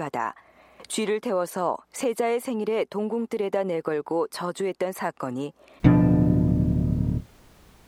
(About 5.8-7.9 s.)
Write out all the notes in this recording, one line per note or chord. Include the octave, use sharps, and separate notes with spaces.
D1 B2 F3 D4